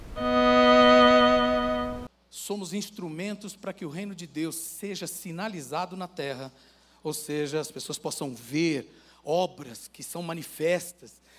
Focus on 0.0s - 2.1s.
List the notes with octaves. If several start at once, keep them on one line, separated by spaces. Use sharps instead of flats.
B3 D#5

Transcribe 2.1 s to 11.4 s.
somos instrumentos para que o reino de Deus seja sinalizado na terra, ou seja, as pessoas possam ver obras que são manifestas